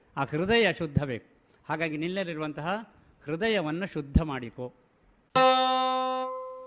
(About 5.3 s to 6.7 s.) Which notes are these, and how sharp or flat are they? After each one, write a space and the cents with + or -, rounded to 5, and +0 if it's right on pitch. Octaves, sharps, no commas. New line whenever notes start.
C4 -25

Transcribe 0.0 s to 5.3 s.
ಆ ಹೃದಯ ಶುದ್ಧ ಬೇಕು. ಹಾಗಾಗಿ ನಿಲ್ಲಲಿರುವಂತಹ ಹೃದಯವನ್ನು ಶುದ್ಧ ಮಾಡಿಕೊ